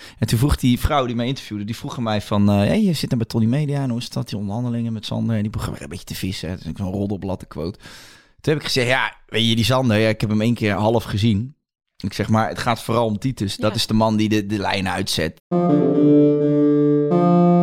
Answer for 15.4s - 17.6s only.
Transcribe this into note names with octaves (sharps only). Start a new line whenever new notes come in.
F3
D3
C3
D3
D3
F3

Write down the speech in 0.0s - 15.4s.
En toen vroeg die vrouw die mij interviewde, die vroeg aan mij van... hey, je zit dan bij Tony Media en hoe is dat, die onderhandelingen met Sander? En die begon weer een beetje te vissen. Dus ik zo'n roddelblad, de quote. Toen heb ik gezegd, ja, weet je, die Sander, ja, ik heb hem één keer half gezien. Ik zeg maar, het gaat vooral om Titus. Dat Ja. is de man die de, de lijnen uitzet.